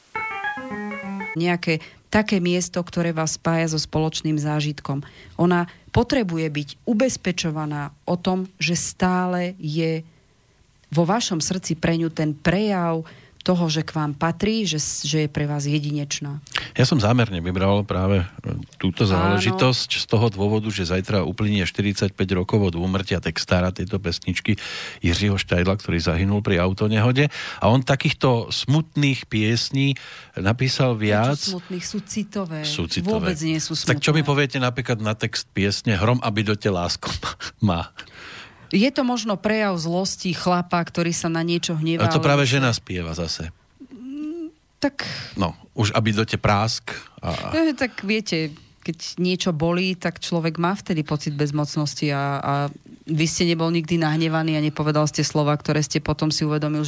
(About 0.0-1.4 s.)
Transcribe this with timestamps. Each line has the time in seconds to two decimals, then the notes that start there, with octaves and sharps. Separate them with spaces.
0.16 A4
0.31 G4
0.44 G#5
0.57 C4
0.71 G#3
0.91 C#5
1.03 G3
1.20 A4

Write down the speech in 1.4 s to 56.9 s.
nejaké také miesto, ktoré vás spája so spoločným zážitkom. Ona potrebuje byť ubezpečovaná o tom, že stále je vo vašom srdci pre ňu ten prejav toho, že k vám patrí, že, že je pre vás jedinečná. Ja som zámerne vybral práve e, túto záležitosť Áno. z toho dôvodu, že zajtra uplynie 45 rokov od úmrtia textára tejto pesničky Jiřího Štajdla, ktorý zahynul pri autonehode. A on takýchto smutných piesní napísal viac. Čo smutných sú citové. Sú citové. Vôbec nie sú smutné. Tak čo mi poviete napríklad na text piesne Hrom, aby do te lásko má? Je to možno prejav zlosti chlapa, ktorý sa na niečo hnevá. A to práve žena spieva zase. Mm, tak... No, už aby do te prásk. A... E, tak viete, keď niečo bolí, tak človek má vtedy pocit bezmocnosti a, a vy ste nebol nikdy nahnevaný a nepovedal ste slova, ktoré ste potom si uvedomil,